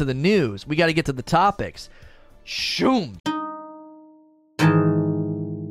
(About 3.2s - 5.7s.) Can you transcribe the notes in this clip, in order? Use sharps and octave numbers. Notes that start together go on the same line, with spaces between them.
D#4
G#2 D#3 E3 D#4 A5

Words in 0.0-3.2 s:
to the news. We got to get to the topics. Shoom!